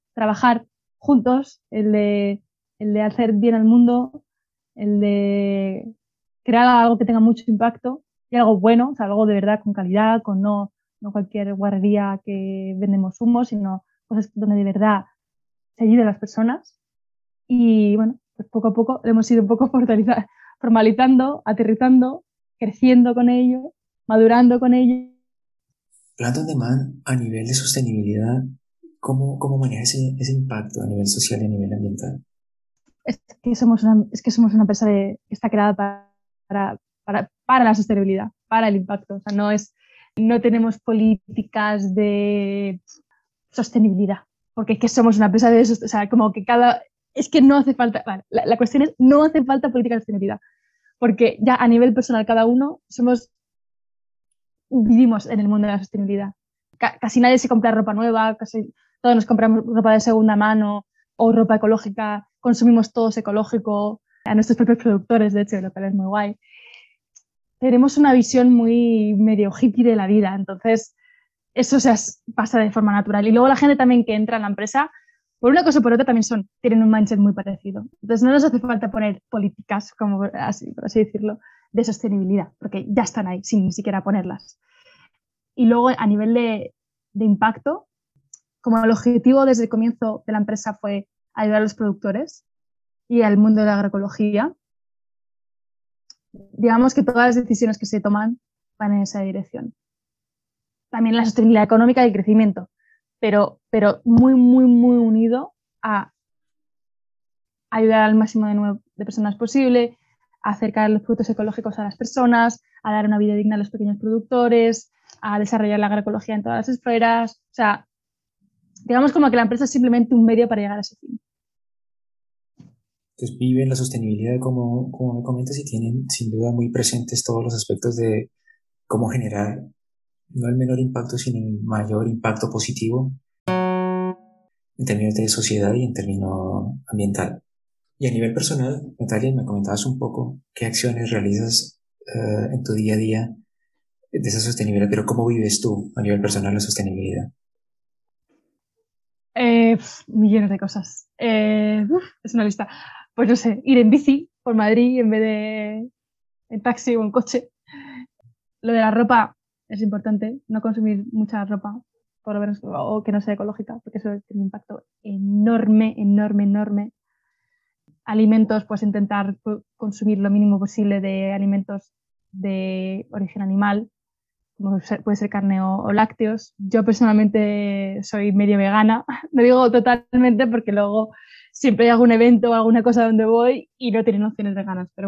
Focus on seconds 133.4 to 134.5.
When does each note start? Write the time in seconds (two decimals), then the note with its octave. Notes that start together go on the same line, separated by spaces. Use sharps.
133.48 F#3